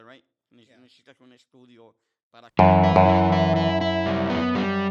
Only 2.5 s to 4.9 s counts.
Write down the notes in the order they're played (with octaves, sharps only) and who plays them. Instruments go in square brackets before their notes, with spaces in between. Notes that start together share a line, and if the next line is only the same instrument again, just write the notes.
[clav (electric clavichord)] F#2 [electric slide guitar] E3
[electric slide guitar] E4
[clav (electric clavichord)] F#2
[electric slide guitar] E3
E4
E4
E4
G3
B3
G3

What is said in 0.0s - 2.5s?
right? Ne- Yeah. Necesitas un estudio para